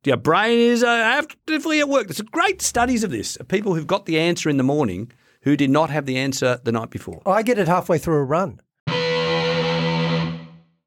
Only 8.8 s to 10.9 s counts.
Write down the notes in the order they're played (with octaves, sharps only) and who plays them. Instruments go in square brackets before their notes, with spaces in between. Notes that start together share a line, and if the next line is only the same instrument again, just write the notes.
[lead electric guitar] E2 B4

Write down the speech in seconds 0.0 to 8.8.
Your brain is uh, actively at work. There's great studies of this. Of people who've got the answer in the morning who did not have the answer the night before. I get it halfway through a run.